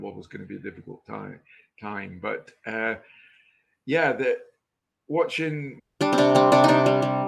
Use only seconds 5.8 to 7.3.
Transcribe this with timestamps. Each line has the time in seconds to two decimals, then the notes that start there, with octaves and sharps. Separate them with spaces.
6.01 G3 D4
6.13 C4
6.18 C3 D4
6.35 G3 C4
6.52 C3 D4
6.64 C3 D4 D#4
6.86 G3
7.02 G3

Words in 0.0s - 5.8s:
was going to be a difficult time. Time, but uh, yeah, the watching